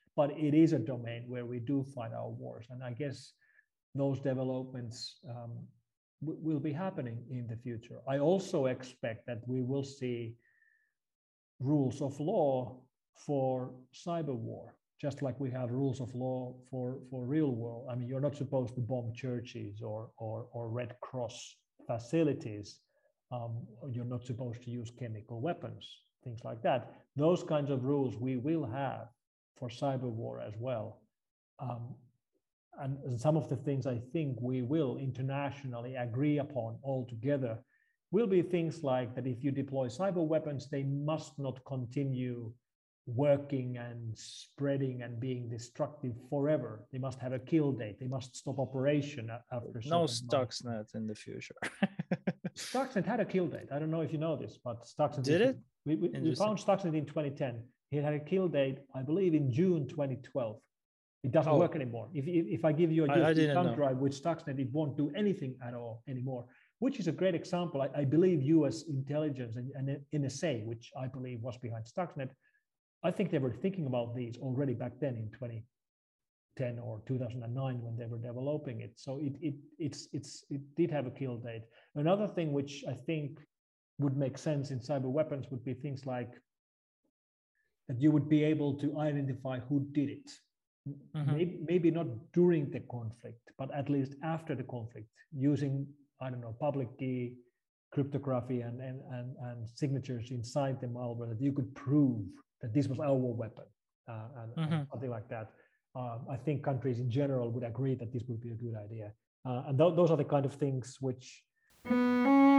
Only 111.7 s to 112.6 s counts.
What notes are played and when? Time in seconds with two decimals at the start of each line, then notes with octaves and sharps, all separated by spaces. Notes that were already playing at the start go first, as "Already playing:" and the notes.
111.87 B3
112.25 C#4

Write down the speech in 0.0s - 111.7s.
but it is a domain where we do fight our wars. And I guess those developments um, w- will be happening in the future. I also expect that we will see rules of law for cyber war, just like we have rules of law for, for real world. I mean, you're not supposed to bomb churches or, or, or Red Cross facilities. Um, you're not supposed to use chemical weapons, things like that. Those kinds of rules we will have for cyber war as well. Um, and some of the things I think we will internationally agree upon all together will be things like that if you deploy cyber weapons, they must not continue working and spreading and being destructive forever. They must have a kill date. They must stop operation after. No Stuxnet in the future. Stuxnet had a kill date. I don't know if you know this, but Stuxnet did it. We, we, we found Stuxnet in 2010. He had a kill date, I believe, in June 2012. It doesn't oh. work anymore. If, if, if, I give you a USB thumb drive with Stuxnet, it won't do anything at all anymore, which is a great example. I, I believe US intelligence and, and NSA, which I believe was behind Stuxnet, I think they were thinking about these already back then in 2010 or 2009 when they were developing it. So it, it, it's, it's, it did have a kill date. Another thing which I think would make sense in cyber weapons would be things like that you would be able to identify who did it. Mm-hmm. Maybe, maybe not during the conflict, but at least after the conflict, using, I don't know, public key cryptography and, and, and, and signatures inside the malware that you could prove that this was our weapon uh, and, mm-hmm. and, something like that. Um, I think countries in general would agree that this would be a good idea. Uh, and th- those are the kind of things which